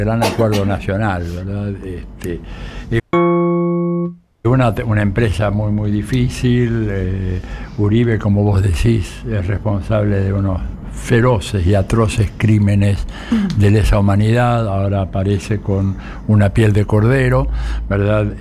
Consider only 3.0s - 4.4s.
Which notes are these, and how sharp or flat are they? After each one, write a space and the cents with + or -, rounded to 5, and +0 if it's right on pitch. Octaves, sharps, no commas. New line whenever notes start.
F3 -20 C#6 +0